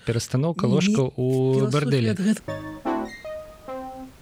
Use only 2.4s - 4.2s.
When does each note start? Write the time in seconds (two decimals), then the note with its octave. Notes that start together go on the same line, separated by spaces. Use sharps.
2.48 G#1 D#4 C#5 A6
2.85 A3 C4 D4 E4 F#4
3.05 A#6 C7
3.25 D#5
3.68 C4